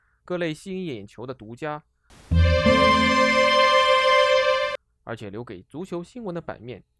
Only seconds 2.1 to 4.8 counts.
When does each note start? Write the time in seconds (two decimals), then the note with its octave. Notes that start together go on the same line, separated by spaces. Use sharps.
2.31 E2 C5 D5
2.66 A3 C4 C6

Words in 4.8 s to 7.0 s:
而且留给足球新闻的版面